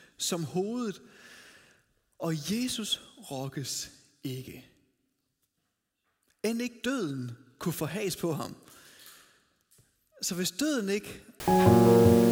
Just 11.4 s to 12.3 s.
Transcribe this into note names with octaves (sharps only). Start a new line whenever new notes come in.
F#3 G#5
A#2
A#3
A#2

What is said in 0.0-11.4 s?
som hovedet, og Jesus rokkes ikke. End ikke døden kunne forhas på ham. Så hvis døden ikke